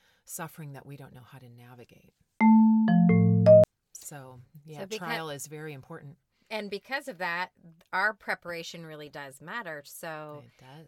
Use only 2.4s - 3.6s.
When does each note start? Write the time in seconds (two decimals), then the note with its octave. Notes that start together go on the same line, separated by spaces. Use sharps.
2.41 A3
2.88 F3
3.09 A2
3.46 D#5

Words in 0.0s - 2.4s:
suffering that we don't know how to navigate.